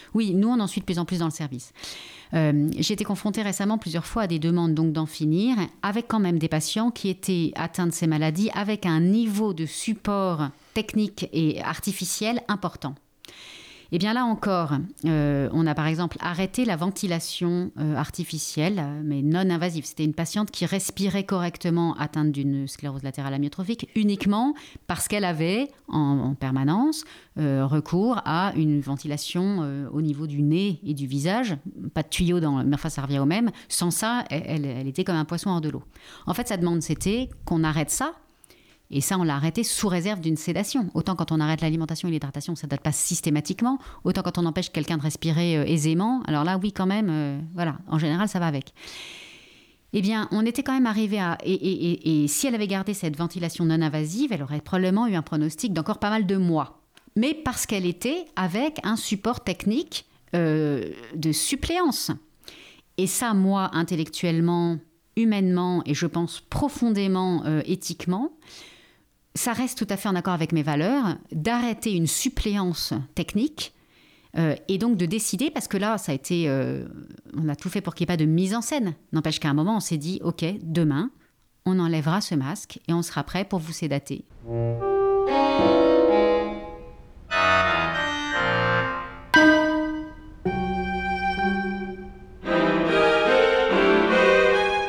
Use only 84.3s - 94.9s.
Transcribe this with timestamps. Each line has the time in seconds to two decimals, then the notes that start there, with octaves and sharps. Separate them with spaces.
84.44 A#2
84.81 G4
85.28 C#4 D#4
85.59 E4 F4 B4 D5
86.08 G#3
87.31 F#2 D#4 E5 D#6 F#6 A6
87.63 E2 F4 D#5
87.94 D4 G6 A#6
88.33 A#2 F3 C4
89.34 D#4 B5 G6
90.45 C2 F#3 F#4 G5
91.37 G3 F#4 G6
92.45 E3 F3 G3 C4 D#4 E4
92.87 G4 A#4 D#5 G#5
93.26 C4 A4 A#4 F#5
93.69 F#3 A3 D4 E4 F4 G4
94.08 F#4 G4 B4 C5 D#5
94.52 G#5